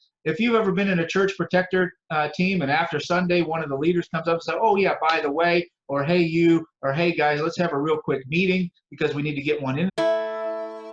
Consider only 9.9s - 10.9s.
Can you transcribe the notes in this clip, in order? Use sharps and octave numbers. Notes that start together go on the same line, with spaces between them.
A3 E4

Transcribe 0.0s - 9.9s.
If you've ever been in a church protector uh, team and after Sunday, one of the leaders comes up and says, oh, yeah, by the way, or hey, you, or hey, guys, let's have a real quick meeting because we need to get one in